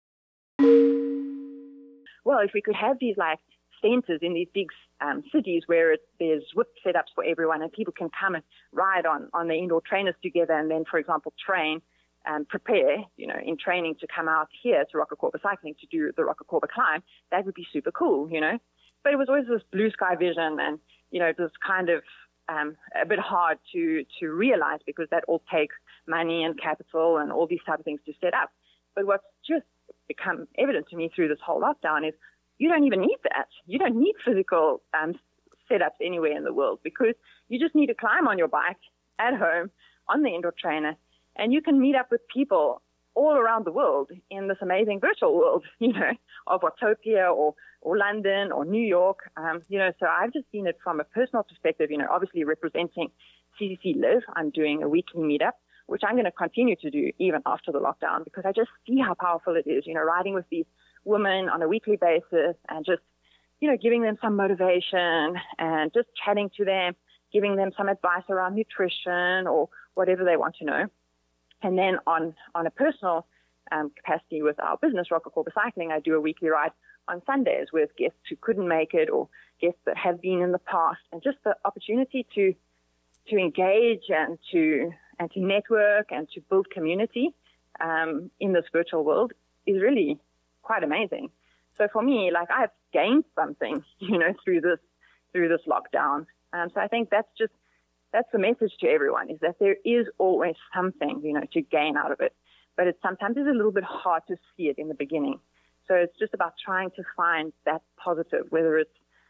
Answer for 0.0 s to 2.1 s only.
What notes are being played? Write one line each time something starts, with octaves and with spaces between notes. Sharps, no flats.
C#4 A#4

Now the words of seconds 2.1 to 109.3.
well, if we could have these like centers in these big um, cities where it, there's Zwift setups for everyone and people can come and ride on, on the indoor trainers together and then, for example, train and prepare, you know, in training to come out here to Rocacorba cycling to do the Rocacorba climb, that would be super cool, you know. But it was always this blue sky vision and you know, it was kind of um, a bit hard to to realize because that all takes money and capital and all these type of things to set up. But what's just become evident to me through this whole lockdown is you don't even need that. You don't need physical um, setups anywhere in the world because you just need to climb on your bike at home on the indoor trainer, and you can meet up with people all around the world in this amazing virtual world, you know, of Watopia or, or London or New York. Um, you know, so I've just seen it from a personal perspective, you know, obviously representing CCC Liv. I'm doing a weekly meetup, which I'm going to continue to do even after the lockdown because I just see how powerful it is, you know, riding with these women on a weekly basis and just, you know, giving them some motivation and just chatting to them, giving them some advice around nutrition or whatever they want to know. And then on, on a personal um, capacity with our business, Rocacorba Cycling, I do a weekly ride on Sundays with guests who couldn't make it or guests that have been in the past and just the opportunity to, to engage and to, and to network and to build community, um, in this virtual world is really quite amazing. So for me, like I've gained something, you know, through this, through this lockdown. Um, so I think that's just that's the message to everyone is that there is always something, you know, to gain out of it. But it sometimes is a little bit hard to see it in the beginning. So it's just about trying to find that positive, whether it's,